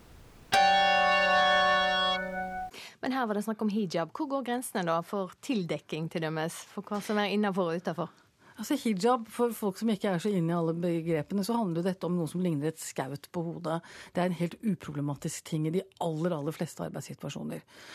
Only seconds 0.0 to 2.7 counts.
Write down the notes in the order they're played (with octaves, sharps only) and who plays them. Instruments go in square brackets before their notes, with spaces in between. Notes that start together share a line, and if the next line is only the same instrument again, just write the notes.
[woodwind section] F#3 F#5 [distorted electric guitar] C#5 [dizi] D5 [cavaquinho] G5